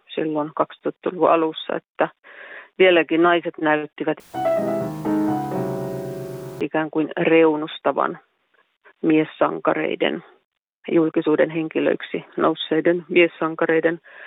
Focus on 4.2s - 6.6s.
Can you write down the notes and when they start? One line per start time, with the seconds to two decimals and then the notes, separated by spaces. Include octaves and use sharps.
4.34 C2 F#5
4.45 E5
4.56 C3 E3 G#3 D#5
4.67 E5
4.81 D#2
5.05 D#3 G#3 D#4 A4
5.27 C#2 F#5
5.51 C3 F#3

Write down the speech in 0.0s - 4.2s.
silloin 2000-luvun alussa, että vieläkin naiset näyttivät